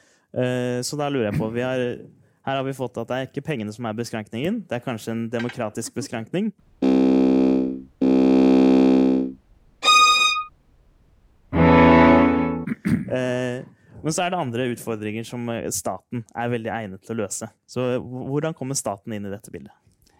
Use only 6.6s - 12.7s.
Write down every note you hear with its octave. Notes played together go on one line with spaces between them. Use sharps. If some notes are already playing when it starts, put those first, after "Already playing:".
C2
C2
D#6
E2 E3 B3 C#4 A4